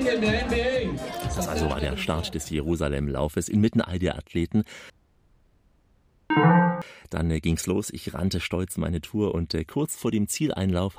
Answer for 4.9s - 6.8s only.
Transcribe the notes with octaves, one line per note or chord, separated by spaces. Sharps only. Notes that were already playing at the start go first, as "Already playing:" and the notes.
D#4
D3
E3
F3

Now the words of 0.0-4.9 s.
Das also war der Start des Jerusalem-Laufes inmitten all der Athleten.